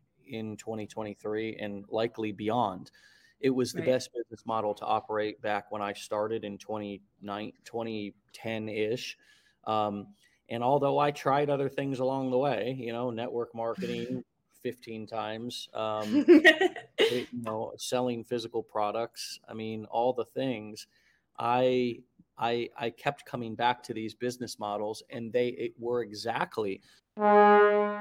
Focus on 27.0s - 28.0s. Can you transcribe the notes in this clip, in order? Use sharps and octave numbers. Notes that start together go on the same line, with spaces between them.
G#3